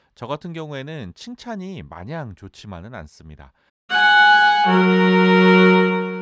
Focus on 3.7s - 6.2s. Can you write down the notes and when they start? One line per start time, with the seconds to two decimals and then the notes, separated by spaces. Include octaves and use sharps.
3.90 F#5 G#5
4.67 F#3 A#4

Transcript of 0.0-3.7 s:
저 같은 경우에는 칭찬이 마냥 좋지만은 않습니다.